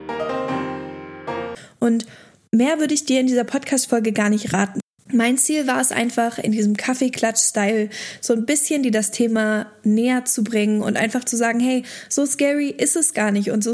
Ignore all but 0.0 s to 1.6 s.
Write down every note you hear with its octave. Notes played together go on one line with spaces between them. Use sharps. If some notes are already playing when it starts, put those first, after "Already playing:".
Already playing: D#2 D#3 G3
A#3 A#4
D#5
C4 C5
F2 D#3 G3 C4 C5
F2 F3 A#3 A#4